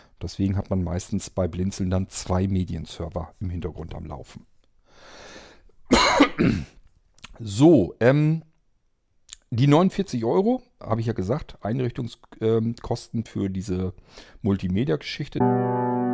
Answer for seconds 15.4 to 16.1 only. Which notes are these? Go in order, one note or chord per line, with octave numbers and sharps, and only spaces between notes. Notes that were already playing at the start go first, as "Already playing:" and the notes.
Already playing: B2 G3